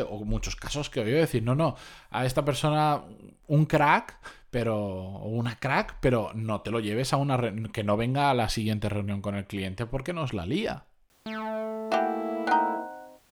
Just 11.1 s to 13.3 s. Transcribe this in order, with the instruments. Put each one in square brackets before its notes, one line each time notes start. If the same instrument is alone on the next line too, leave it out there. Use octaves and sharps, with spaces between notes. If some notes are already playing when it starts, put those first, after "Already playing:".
[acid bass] A3
[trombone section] A#3 E4 [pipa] F#4 G4 [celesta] E5 F#5 G#5
[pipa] C4 D#4 [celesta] F#5 F#6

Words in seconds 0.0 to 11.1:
O muchos casos que oigo decir, no, no, a esta persona un crack pero una crack, pero no te lo lleves a una que no venga a la siguiente reunión con el cliente porque nos la lía.